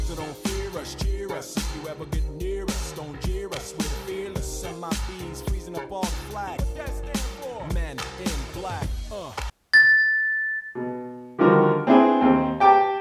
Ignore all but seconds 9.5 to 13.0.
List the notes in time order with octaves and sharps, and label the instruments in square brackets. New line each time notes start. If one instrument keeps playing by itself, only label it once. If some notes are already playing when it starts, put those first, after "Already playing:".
[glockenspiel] A6
[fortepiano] B2
D3 D#3 F3 G3 F#4 A#4
C4 D4 E4 G#4 B4
D#2 C4
G4 G5 A5 D6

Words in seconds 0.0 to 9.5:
So don't fear us, cheer us. If you ever get near us, don't jeer us. We're fearless, MIBs freezing up all the flag. What that stand for? Men in black, uh,